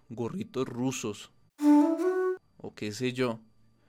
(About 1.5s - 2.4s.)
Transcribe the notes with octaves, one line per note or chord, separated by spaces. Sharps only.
D4
E4
E4
F#4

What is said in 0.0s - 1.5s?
gorritos rusos